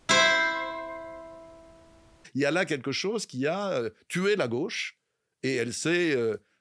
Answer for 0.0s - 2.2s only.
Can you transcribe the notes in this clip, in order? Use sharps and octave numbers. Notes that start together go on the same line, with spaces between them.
E4 C5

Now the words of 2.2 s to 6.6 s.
Il y a là quelque chose qui a euh, tué la gauche et elle s'est, euh,